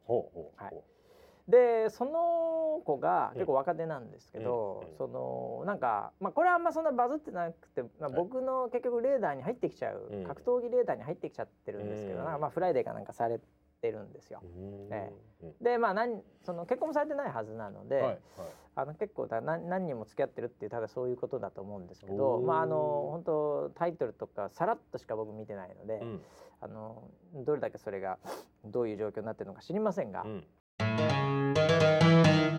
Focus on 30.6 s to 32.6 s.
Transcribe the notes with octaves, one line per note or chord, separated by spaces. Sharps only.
A2
D#3
C#3
D#3
E3
D#3
E3
D#3